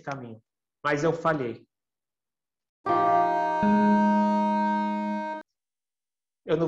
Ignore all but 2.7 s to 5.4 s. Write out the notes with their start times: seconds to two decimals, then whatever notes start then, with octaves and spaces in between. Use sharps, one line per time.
2.86 F3 D#4 G4
3.63 G#3